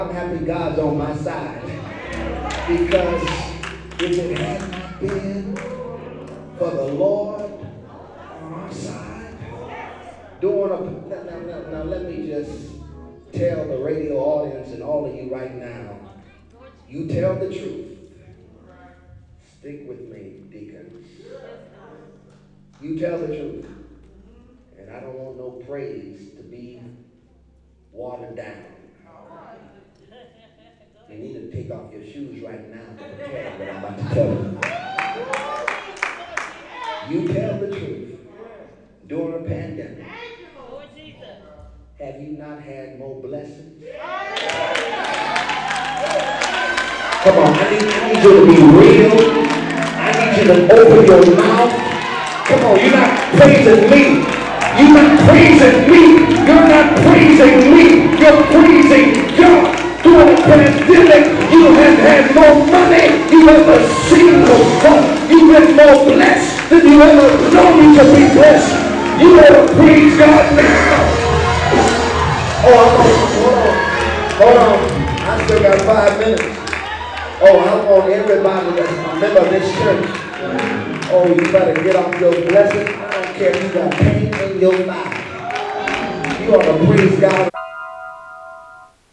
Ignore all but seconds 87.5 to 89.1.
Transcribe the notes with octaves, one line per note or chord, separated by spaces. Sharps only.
E5 F#5 B5 C6 D#6 F6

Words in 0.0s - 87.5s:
I'm happy God's on my side. Because if it had not been for the Lord on our side, doing a, now, now, now, now let me just tell the radio audience and all of you right now, you tell the truth. Stick with me, deacon. You tell the truth. And I don't want no praise to be watered down. You need to take off your shoes right now to prepare what I'm about to tell you. You tell the truth. During a pandemic, have you not had more blessings? Come on, I need, I need you to be real. I need you to open your mouth. Come on, you're not praising me. You're not praising me. You're not praising me. You're praising God. During a pandemic, you have had more money you ever seen before. You've been more blessed than you ever known to be blessed. You better praise God now. Oh, hold on. Hold on. I still got five minutes. Oh, I want everybody that's a member of this church. Oh, you better get off your blessing. You got pain in your life. You ought to praise God